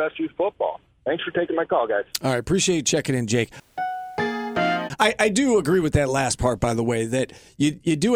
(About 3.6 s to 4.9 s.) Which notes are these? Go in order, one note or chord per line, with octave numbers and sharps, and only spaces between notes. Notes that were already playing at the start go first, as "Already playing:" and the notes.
F#5
A#3 G#4 A6 C7
F3 C4 D#4 F#4 F5